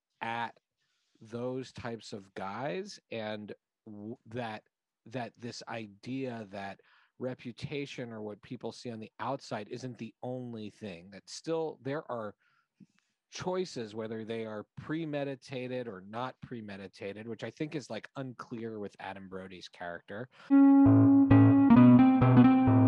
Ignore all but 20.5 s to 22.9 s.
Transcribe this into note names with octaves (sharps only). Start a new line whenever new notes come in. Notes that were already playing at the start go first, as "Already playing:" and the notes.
Already playing: C#4
A2
A2 C#4
A#3
B2 B3
C4
B2 C4
B3
C4
A2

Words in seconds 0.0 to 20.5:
at those types of guys and w- that that this idea that reputation or what people see on the outside isn't the only thing that still there are choices whether they are premeditated or not premeditated which i think is like unclear with adam brody's character.